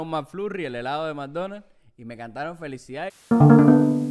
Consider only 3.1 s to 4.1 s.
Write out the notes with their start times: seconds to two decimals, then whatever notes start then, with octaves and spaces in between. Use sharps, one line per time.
3.31 A#3
3.40 D3
3.50 A#3
3.59 D4
3.68 B3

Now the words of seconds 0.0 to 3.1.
un McFlurry, el helado de McDonald's, y me cantaron felicidad